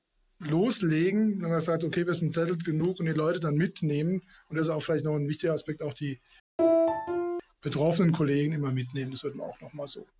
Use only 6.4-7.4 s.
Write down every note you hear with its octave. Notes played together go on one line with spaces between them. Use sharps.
E4
A5
F4